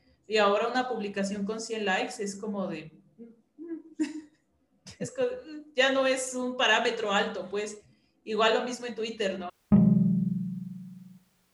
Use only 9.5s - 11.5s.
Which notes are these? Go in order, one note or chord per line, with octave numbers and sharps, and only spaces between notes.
C3 E3 F#3 G#3